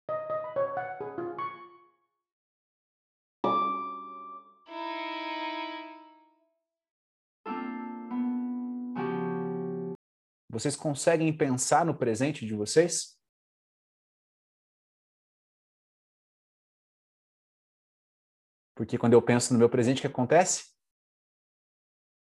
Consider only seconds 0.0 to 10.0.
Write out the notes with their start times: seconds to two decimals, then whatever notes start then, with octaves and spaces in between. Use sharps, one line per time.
0.09 D#5
0.30 D#5
0.44 B5
0.56 C#5
0.77 F#5
1.01 G#4
1.18 F4
1.39 C#6
3.44 D6
4.69 D#4 E4
7.46 A#3 C4 D4 F4 A4
8.11 B3
8.95 C#3 F3 F#4 G4